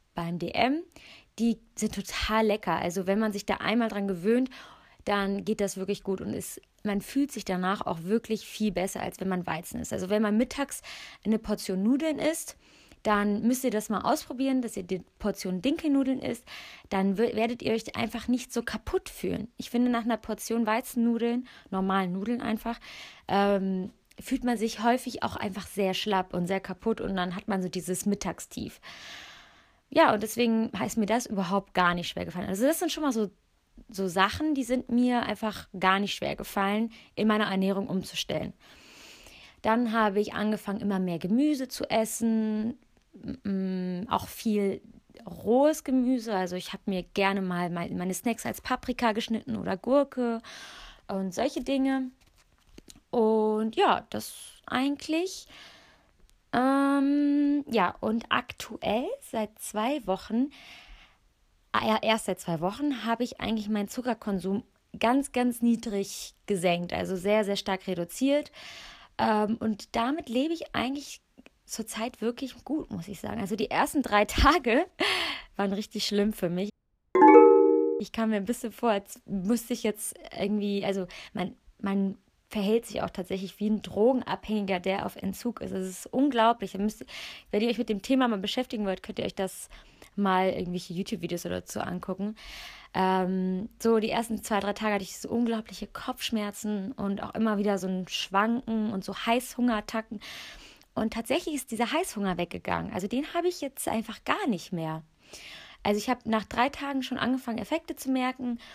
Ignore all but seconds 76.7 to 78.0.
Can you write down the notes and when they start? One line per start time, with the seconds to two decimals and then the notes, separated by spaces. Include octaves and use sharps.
77.15 F#4
77.21 D#4
77.28 G4
77.34 A#4